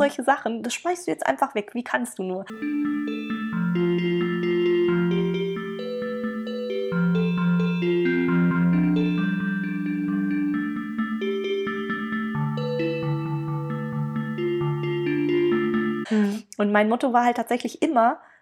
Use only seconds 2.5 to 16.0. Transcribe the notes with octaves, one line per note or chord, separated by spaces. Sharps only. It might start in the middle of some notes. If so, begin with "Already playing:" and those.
Already playing: A3 A4
D4
A3
A4
A3
F3
F4
F4
A3
F4
F4
F3
G4
G4
A3
B4
A3
A3
B4
G4
F3
A4
F3
A4
F4
C4
F3
F3
D4
A4
G3
G3
D4
D4
G3
D4
A3
A3
A3
G4
G4
A3
A3
A3
D3
B4
E4
D3
D3
D3
A3
D3
A3
F4
D3
F4
D4
F4
A3
A3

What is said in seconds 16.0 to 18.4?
Mhm. Und mein Motto war halt tatsächlich immer,